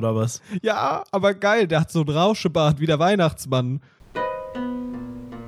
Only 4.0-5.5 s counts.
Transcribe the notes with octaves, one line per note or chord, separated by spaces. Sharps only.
F3 B4 D#5
B3
A#2
A#2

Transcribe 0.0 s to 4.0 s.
oder was? Ja, aber geil, der hat so ein Rauschebart wie der Weihnachtsmann.